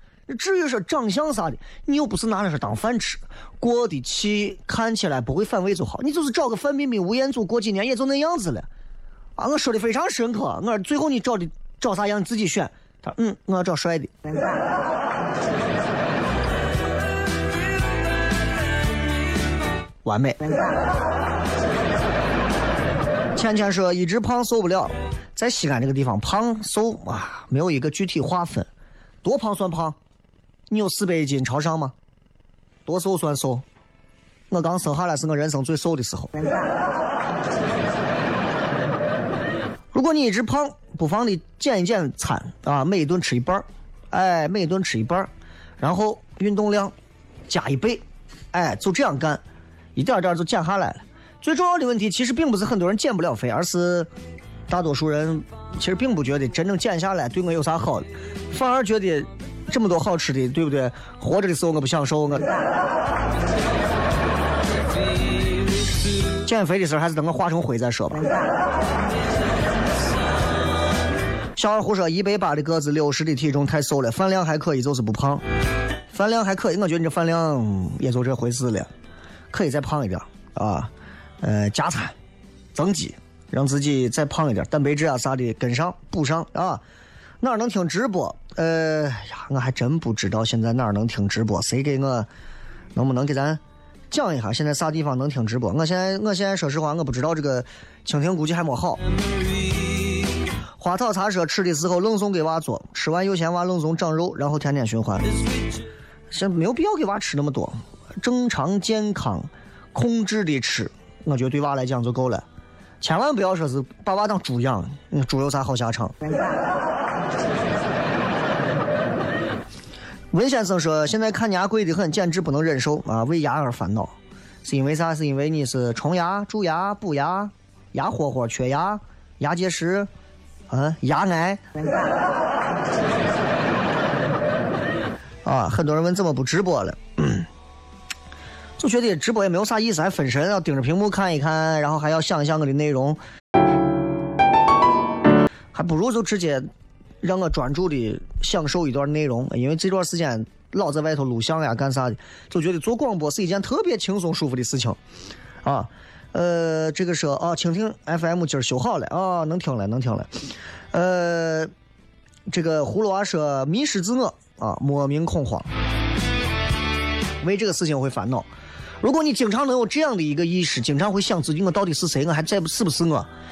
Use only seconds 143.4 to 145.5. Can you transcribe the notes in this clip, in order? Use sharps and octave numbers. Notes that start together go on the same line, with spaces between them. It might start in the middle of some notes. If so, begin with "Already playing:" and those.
D2 C#3 F#3 C#4 E4 G5
G5
A5
C#6
B5
D3 F#3 A3 D4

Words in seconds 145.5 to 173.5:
还不如就直接让我专注的享受一段内容，因为这段时间。”老在外头录像呀，干啥的？就觉得做广播是一件特别轻松舒服的事情，啊，呃，这个说啊，蜻蜓 FM 今儿修好了啊，能听了，能听了。呃，这个葫芦娃说迷失自我啊，莫名恐慌，为这个事情会烦恼。如果你经常能有这样的一个意识，经常会想自己我到底是谁，我还在不是不是我？